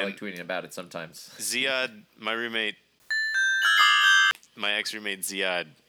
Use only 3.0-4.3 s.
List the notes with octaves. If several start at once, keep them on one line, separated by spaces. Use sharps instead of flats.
A6
G6
E6 F6 G#6 F#7
D6 D#6 C7 F#7
G6 G7